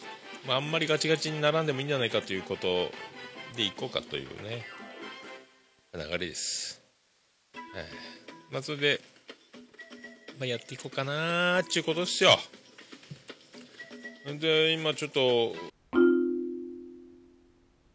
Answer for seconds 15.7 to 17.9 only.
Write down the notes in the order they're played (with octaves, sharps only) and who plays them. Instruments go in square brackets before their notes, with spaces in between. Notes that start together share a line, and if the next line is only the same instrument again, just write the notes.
[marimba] C4 D#4 F4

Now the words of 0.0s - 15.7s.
まあ、あんまりガチガチに並んでもいいんじゃないかということでいこうかというね、流れです。はい。まあ、それで、まあ、やっていこうかなーっていうことですよ。で、今ちょっと、